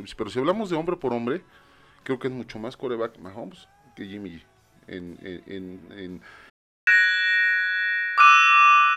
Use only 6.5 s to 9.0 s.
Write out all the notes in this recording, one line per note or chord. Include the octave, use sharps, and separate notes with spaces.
F#6 G#6 A#6 D7 E7
D6 E6 F#6 D#7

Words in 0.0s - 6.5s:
Pero si hablamos de hombre por hombre, creo que es mucho más coreback Mahomes que Jimmy G. En, en, en,